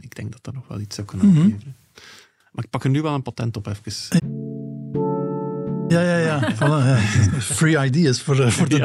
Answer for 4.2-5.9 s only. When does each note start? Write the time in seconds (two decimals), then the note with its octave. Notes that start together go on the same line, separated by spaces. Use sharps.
4.22 C#3 F3 A3
4.94 D3 F#3 C#4 F4 A4
5.67 D3 F#3 A3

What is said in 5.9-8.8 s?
Ja, ja, ja. Voilà, ja. Free ideas voor, eh, voor de Ja.